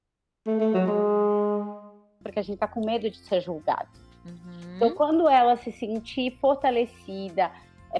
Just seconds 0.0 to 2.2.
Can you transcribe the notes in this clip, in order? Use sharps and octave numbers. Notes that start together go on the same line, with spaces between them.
A3
A3
F#3
G#3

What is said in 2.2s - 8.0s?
porque a gente está com medo de ser julgado. Uhum. Então, quando ela se sentir fortalecida, é